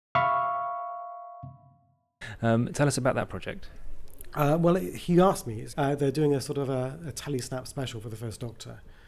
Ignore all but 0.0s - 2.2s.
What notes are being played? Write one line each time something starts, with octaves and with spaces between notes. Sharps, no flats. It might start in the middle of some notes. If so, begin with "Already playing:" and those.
E5 F5 B5 C#6